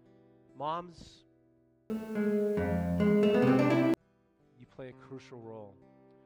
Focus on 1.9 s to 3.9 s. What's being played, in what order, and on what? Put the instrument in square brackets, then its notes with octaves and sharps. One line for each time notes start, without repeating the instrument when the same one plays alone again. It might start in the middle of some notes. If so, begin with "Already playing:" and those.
Already playing: [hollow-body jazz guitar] A3
G#3
F2
G#3
A3
B3
C3 C4
D4
E4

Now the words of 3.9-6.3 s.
you play a crucial role